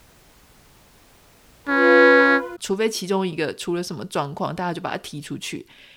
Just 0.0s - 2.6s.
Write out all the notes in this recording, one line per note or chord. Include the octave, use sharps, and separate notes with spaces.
C#4 F4 B4